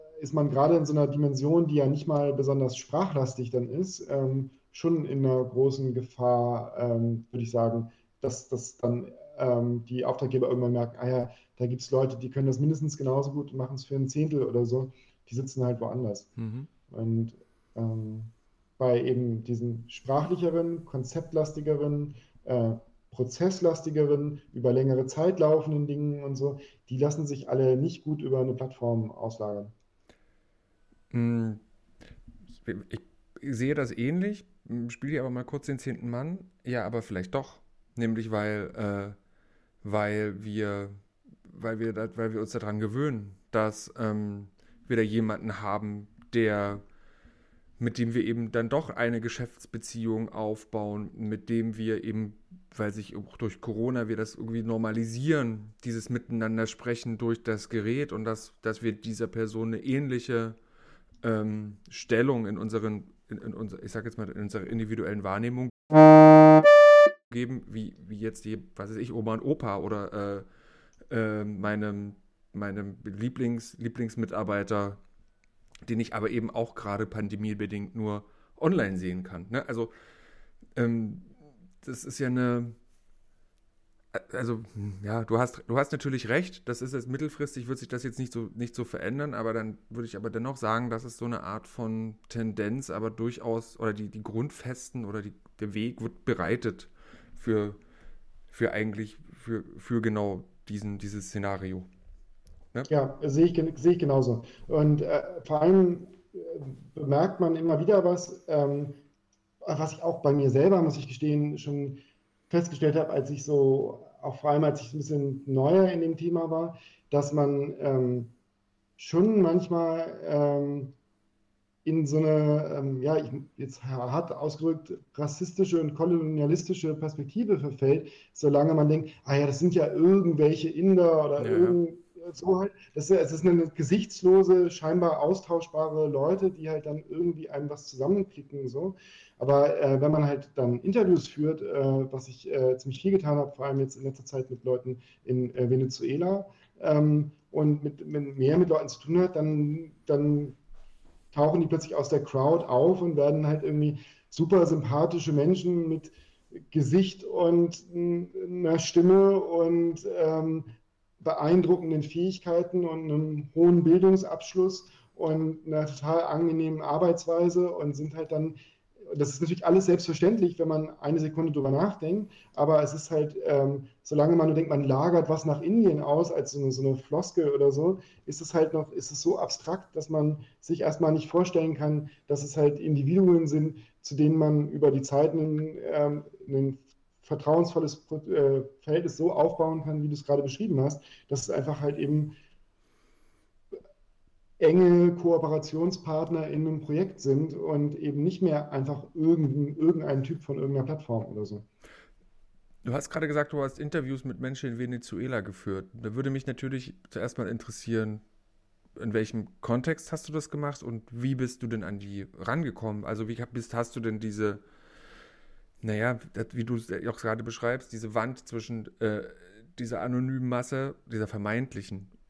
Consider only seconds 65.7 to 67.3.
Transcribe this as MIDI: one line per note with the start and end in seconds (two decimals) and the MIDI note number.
65.92 66.58 51
66.64 67.06 74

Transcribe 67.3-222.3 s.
geben, wie, wie jetzt die, was weiß ich, Oma und Opa oder äh, äh, meinem, meinem Lieblings, Lieblingsmitarbeiter, den ich aber eben auch gerade pandemiebedingt nur online sehen kann. Ne? Also ähm, das ist ja eine, also ja, du hast, du hast natürlich recht. Das ist jetzt mittelfristig wird sich das jetzt nicht so nicht so verändern, aber dann würde ich aber dennoch sagen, dass es so eine Art von Tendenz, aber durchaus oder die die Grundfesten oder die, der Weg wird bereitet für für eigentlich für für genau diesen dieses Szenario. Ne? Ja, sehe ich sehe ich genauso. Und äh, vor allem bemerkt man immer wieder was, ähm, was ich auch bei mir selber, muss ich gestehen, schon festgestellt habe, als ich so, auch vor allem als ich ein bisschen neuer in dem Thema war, dass man ähm, schon manchmal ähm, in so eine, ähm, ja, ich, jetzt hart ausgedrückt, rassistische und kolonialistische Perspektive verfällt, solange man denkt, ah ja, das sind ja irgendwelche Inder oder ja. irgend, so halt, das, ist, es ist eine gesichtslose, scheinbar austauschbare Leute, die halt dann irgendwie einem was zusammenklicken so. Aber äh, wenn man halt dann Interviews führt, äh, was ich äh, ziemlich viel getan habe, vor allem jetzt in letzter Zeit mit Leuten in äh, Venezuela ähm, und mit, mit, mehr mit Leuten zu tun hat, dann, dann tauchen die plötzlich aus der Crowd auf und werden halt irgendwie super sympathische Menschen mit Gesicht und einer Stimme und ähm, beeindruckenden Fähigkeiten und einem hohen Bildungsabschluss und einer total angenehmen Arbeitsweise und sind halt dann, das ist natürlich alles selbstverständlich, wenn man eine Sekunde drüber nachdenkt, aber es ist halt, ähm, solange man nur denkt, man lagert was nach Indien aus, als so eine, so eine Floskel oder so, ist es halt noch, ist es so abstrakt, dass man sich erstmal nicht vorstellen kann, dass es halt Individuen sind, zu denen man über die Zeit einen, ähm, einen vertrauensvolles äh, Verhältnis so aufbauen kann, wie du es gerade beschrieben hast, dass es einfach halt eben enge Kooperationspartner in einem Projekt sind und eben nicht mehr einfach irgendein, irgendein Typ von irgendeiner Plattform oder so. Du hast gerade gesagt, du hast Interviews mit Menschen in Venezuela geführt. Da würde mich natürlich zuerst mal interessieren, in welchem Kontext hast du das gemacht und wie bist du denn an die rangekommen? Also wie bist, hast du denn diese naja, das, wie du es auch gerade beschreibst, diese Wand zwischen äh, dieser anonymen Masse, dieser vermeintlichen